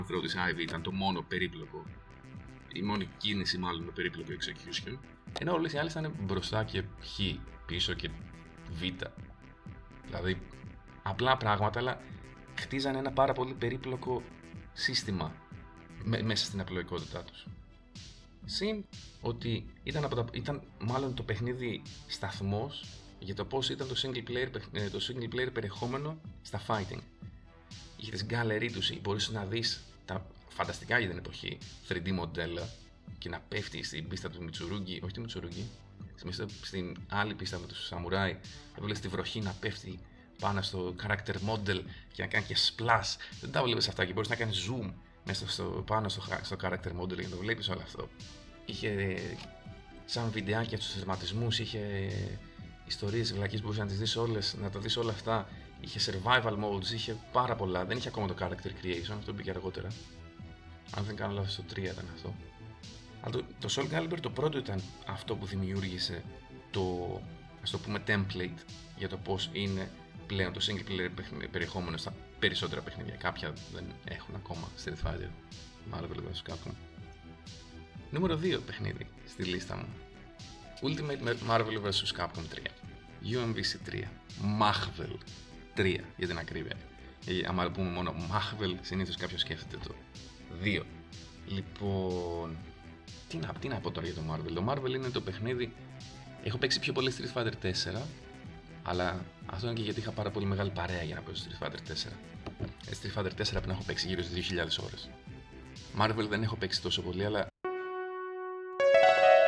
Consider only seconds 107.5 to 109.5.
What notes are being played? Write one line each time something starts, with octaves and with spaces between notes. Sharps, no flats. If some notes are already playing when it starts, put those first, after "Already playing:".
F#4
C#5
E5
F#5
E5
C#5
D#5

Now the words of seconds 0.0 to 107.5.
throw της Ivy ήταν το μόνο περίπλοκο. Η μόνη κίνηση μάλλον με περίπλοκο execution. Ενώ όλες οι άλλες ήταν μπροστά και χ, πίσω και β. Δηλαδή απλά πράγματα, αλλά χτίζανε ένα πάρα πολύ περίπλοκο σύστημα μέσα στην απλοϊκότητά τους. Συν ότι ήταν, από τα, ήταν μάλλον το παιχνίδι σταθμός για το πώς ήταν το single player, ε, το single player περιεχόμενο στα fighting. Είχες τις γκάλερί τους, μπορείς να δεις τα φανταστικά για την εποχή 3D μοντέλα και να πέφτει στην πίστα του Μιτσουρούγκη, όχι του Μιτσουρούγκη, στην άλλη πίστα με τους Σαμουράι, έβλεπε τη βροχή να πέφτει πάνω στο character model και να κάνει και splash. Δεν τα βλέπεις αυτά και μπορείς να κάνεις zoom μέσα στο, πάνω στο, στο character model για να το βλέπεις όλο αυτό. Είχε σαν βιντεάκια του θεματισμούς, είχε ιστορίες βλακίε που μπορούσε να τις δεις όλες, να τα δεις όλα αυτά. Είχε survival modes, είχε πάρα πολλά. Δεν είχε ακόμα το character creation, αυτό μπήκε αργότερα. Αν δεν κάνω λάθος, το 3 ήταν αυτό. Αλλά το, το Soul Calibur το πρώτο ήταν αυτό που δημιούργησε το, ας το πούμε, template για το πώς είναι πλέον το single player περιεχόμενο στα περισσότερα παιχνίδια. Κάποια δεν έχουν ακόμα Street Fighter, Marvel vs. Capcom. Νούμερο 2 παιχνίδι στη λίστα μου. Ultimate Marvel vs. Capcom 3. UMVC 3. Marvel 3 για την ακρίβεια. Ή άμα πούμε μόνο Marvel, συνήθως κάποιος σκέφτεται το 2. Λοιπόν, τι να, τι να πω τώρα για το Marvel. Το Marvel είναι το παιχνίδι. Έχω παίξει πιο πολύ Street Fighter 4, αλλά αυτό είναι και γιατί είχα πάρα πολύ μεγάλη παρέα για να παίζω Street Fighter 4. Ε, Street Fighter 4 πρέπει να έχω παίξει γύρω στις 2.000 ώρες. Marvel δεν έχω παίξει τόσο πολύ, αλλά